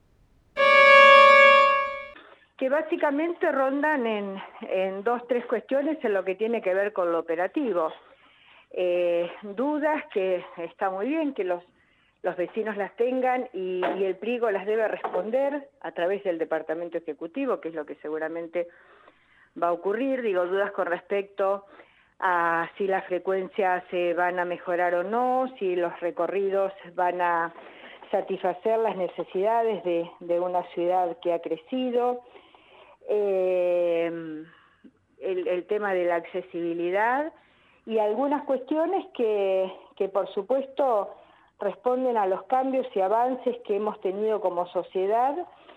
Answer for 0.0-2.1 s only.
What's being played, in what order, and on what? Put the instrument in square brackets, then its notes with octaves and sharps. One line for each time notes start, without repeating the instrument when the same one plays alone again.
[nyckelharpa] C#5 D5